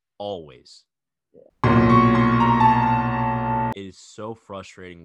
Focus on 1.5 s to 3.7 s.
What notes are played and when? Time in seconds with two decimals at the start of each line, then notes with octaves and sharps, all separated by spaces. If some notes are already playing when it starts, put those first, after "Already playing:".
1.64 B1 A#2 F#3 C6
1.90 C#6
2.15 C6
2.40 A#5
2.60 A5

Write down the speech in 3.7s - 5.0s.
It is so frustrating.